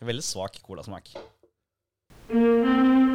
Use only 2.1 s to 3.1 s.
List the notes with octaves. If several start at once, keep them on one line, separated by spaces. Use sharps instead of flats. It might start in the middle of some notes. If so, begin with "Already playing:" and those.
A#3
C4